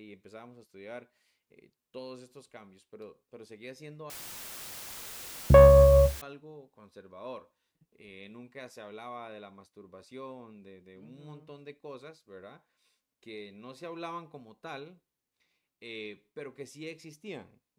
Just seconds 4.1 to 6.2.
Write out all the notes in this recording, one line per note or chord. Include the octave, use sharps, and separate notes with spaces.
C#2 C#5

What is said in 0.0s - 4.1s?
y empezábamos a estudiar eh, todos estos cambios, pero, pero seguía siendo